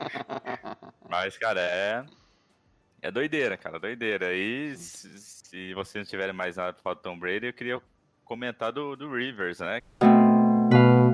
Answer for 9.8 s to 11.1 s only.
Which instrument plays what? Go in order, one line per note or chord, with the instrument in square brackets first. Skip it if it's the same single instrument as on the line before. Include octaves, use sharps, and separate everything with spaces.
[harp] B2 A3 C4
[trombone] B2 [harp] B4 F5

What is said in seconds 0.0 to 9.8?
Mas, cara, é. É doideira, cara, doideira. E se, se vocês não tiverem mais nada pra falar do Tom Brady, eu queria comentar do, do Rivers, né?